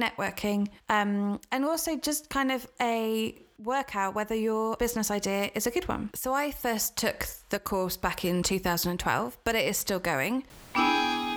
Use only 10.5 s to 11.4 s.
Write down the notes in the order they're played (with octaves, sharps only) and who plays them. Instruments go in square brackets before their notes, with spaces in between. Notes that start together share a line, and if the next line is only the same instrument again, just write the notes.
[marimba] B3 D4 E4 [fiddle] G#4 [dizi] G5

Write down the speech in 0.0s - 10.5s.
networking, um, and also just kind of a work out whether your business idea is a good one. So I first took the course back in 2012, but it is still going.